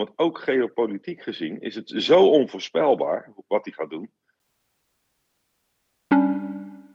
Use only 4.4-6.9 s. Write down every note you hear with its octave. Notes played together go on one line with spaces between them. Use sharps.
G3 C#4 D4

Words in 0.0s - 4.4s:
Want ook geopolitiek gezien is het zo onvoorspelbaar wat hij gaat doen.